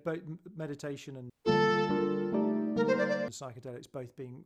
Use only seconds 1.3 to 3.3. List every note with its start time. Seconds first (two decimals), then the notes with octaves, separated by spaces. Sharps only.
1.45 D3 G3 A#3 F4 A4
1.89 G3 D4 F4 A#4
2.32 A3 D#4 G4 D5
2.76 D3 G3 A#3 A#4
2.87 C5
2.98 D5
3.09 D5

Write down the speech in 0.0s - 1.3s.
both meditation and